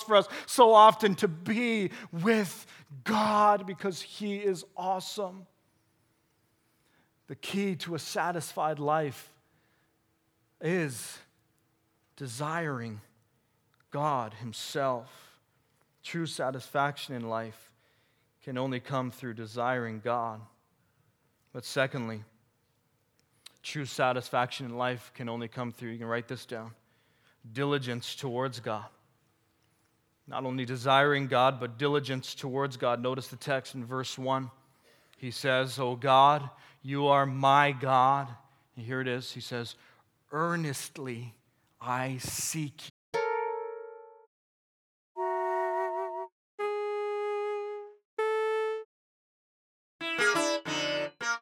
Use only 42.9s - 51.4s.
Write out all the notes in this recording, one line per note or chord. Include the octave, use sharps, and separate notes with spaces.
A4 A#4 C#5
F#4 E5 A#5
G#4
A4
E4
A#3 G#4
D4 E4
F2 D3 D#4
A#3 A#4